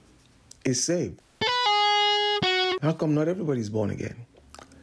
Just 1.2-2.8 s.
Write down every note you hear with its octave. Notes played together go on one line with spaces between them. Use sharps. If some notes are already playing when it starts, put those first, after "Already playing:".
A4
B4
G#4
F#4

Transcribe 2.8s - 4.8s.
How come not everybody is born again?